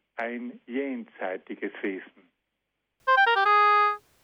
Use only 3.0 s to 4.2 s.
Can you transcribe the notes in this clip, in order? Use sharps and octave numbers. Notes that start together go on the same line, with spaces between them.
C5
G5
A#4
G4
G#4